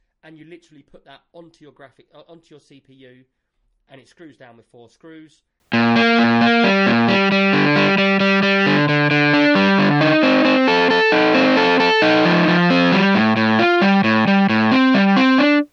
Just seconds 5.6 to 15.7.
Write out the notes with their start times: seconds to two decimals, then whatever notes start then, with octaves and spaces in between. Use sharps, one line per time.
5.73 A#2
5.96 A#3
6.19 A#2
6.41 A#3
6.64 G3
6.87 A#2
7.08 G3
7.32 G3
7.53 D3
7.76 G3
7.98 G3
8.20 G3
8.43 G3
8.66 D3
8.89 D3
9.11 D3
9.34 D4
9.55 G3
9.79 D3
10.01 D#4
10.23 C4
10.45 C4
10.68 A4
10.90 A4
11.12 D#4
11.34 C4
11.57 A4
11.80 A4
12.02 D#4
12.25 F3
12.48 F3
12.70 C4
12.92 G3
13.15 A2
13.36 A2
13.59 F4
13.82 G3
14.04 A2
14.27 G3
14.49 A2
14.71 C4
14.94 G3
15.17 C4
15.38 D4